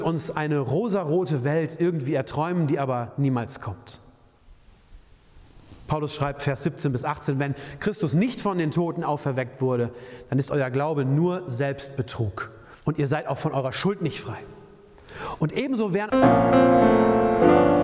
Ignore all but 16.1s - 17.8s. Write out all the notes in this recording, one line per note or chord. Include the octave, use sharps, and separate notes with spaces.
C4
C2 A#2 F3 C#4
C4
A#3
A3
G2 D3 F3 B3
D4
C#4